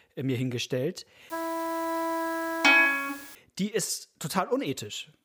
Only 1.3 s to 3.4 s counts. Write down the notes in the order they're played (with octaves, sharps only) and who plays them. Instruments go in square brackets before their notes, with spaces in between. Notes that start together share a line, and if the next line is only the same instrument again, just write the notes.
[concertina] E4
[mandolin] C#4